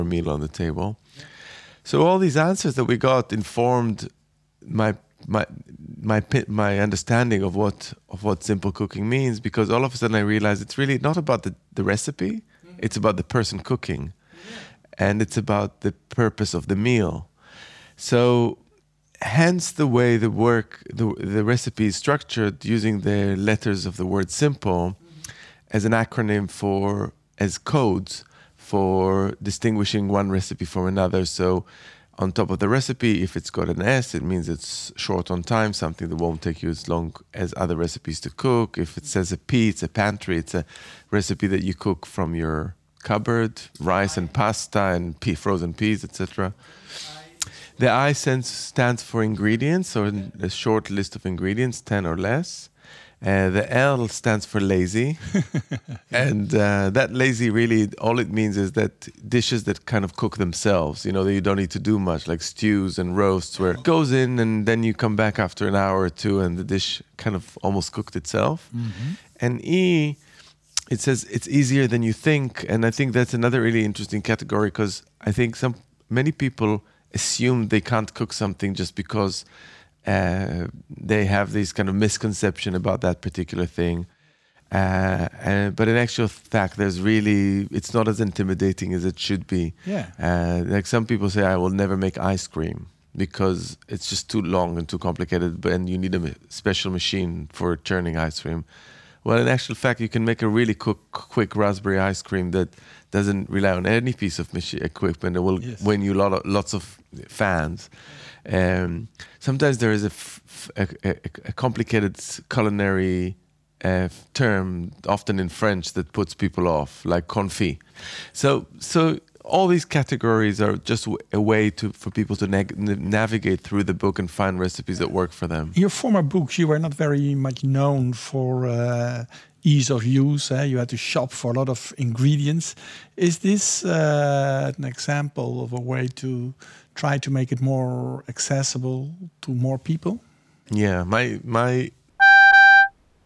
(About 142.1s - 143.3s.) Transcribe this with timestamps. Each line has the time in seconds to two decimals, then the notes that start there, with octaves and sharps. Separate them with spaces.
142.21 G5
142.53 G5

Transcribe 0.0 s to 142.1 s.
meal on the table. So all these answers that we got informed my my my my understanding of what of what simple cooking means because all of a sudden I realized it's really not about the, the recipe, mm-hmm. it's about the person cooking. And it's about the purpose of the meal. So hence the way the work the, the recipe is structured using the letters of the word simple mm-hmm. as an acronym for as codes for distinguishing one recipe from another so on top of the recipe if it's got an s it means it's short on time something that won't take you as long as other recipes to cook if it says a p it's a pantry it's a recipe that you cook from your cupboard rice and pasta and pea, frozen peas etc the I sense stands for ingredients, or a short list of ingredients, 10 or less. Uh, the L stands for lazy. and uh, that lazy really, all it means is that dishes that kind of cook themselves, you know, that you don't need to do much, like stews and roasts, where it goes in and then you come back after an hour or two and the dish kind of almost cooked itself. And E, it says it's easier than you think and i think that's another really interesting category because i think some many people assume they can't cook something just because uh, they have this kind of misconception about that particular thing Uh, and, but in actual fact, there's really it's not as intimidating as it should be. Yeah. Uh, like some people say, I will never make ice cream because it's just too long and too complicated, but and you need a special machine for churning ice cream. Well, in actual fact, you can make a really quick, quick raspberry ice cream that doesn't rely on any piece of machi- equipment. It will Yes. win you lot of, lots of fans. Um, sometimes there is a, complicated culinary uh, term, often in French, that puts people off, like confit. So, so all these categories are just a way to for people to navigate through the book and find recipes that work for them. Your former books, you were not very much known for uh, ease of use. eh? You had to shop for a lot of ingredients. Is this uh, an example of a way to try to make it more accessible to more people? Yeah, my my